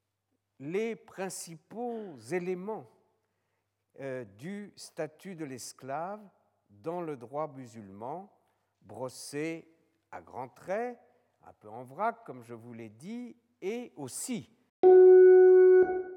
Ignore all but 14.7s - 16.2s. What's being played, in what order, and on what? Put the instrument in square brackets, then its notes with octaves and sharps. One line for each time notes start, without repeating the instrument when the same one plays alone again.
[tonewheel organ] F#4